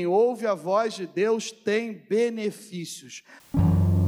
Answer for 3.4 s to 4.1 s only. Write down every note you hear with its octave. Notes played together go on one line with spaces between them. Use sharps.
F#2 E3 C#4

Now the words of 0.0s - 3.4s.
ouve a voz de Deus tem benefícios.